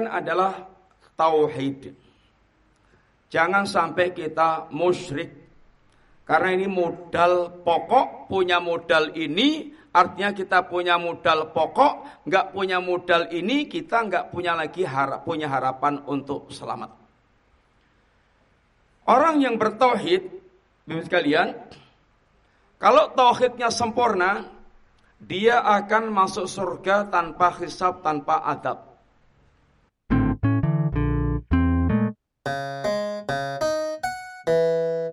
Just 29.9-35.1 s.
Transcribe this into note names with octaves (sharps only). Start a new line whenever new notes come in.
G#1 A2 D3 C4
A2 C#4
D3 E3
A#1 D3
E2 C4
A#2 G#3 A3
C#3
G#3
C#3
D#4
F#5
E3